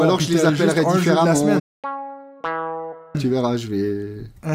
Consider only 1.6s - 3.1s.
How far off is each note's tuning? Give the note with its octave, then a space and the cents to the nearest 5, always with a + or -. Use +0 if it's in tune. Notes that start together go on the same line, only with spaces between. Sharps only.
C#4 -10
E3 -25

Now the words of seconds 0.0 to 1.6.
alors je les appellerai différemment.